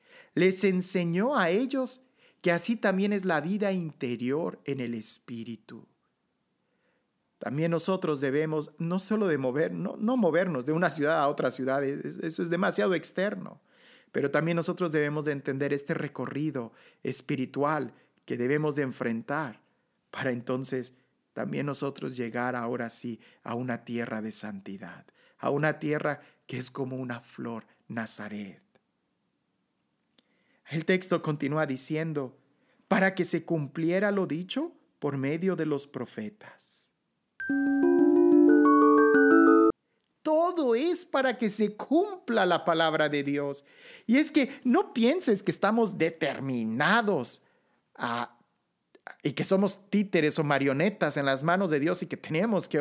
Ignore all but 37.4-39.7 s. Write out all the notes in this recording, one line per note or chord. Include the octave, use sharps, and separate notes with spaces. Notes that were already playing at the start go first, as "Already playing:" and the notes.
Already playing: G6
C#4
C#4
F4
D4
F4
D4
A4 F#6
D4 C#6
A4 D6
A4 G6
C#4 F#6
E4 E6
A4 D#6